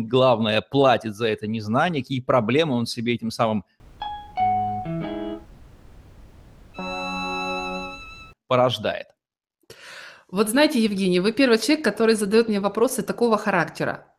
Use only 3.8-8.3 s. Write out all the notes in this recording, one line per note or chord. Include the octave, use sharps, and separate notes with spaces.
G#5
G#2 F#5
E3
G#3 D#4 E4 G#4
F#3 C#4 E6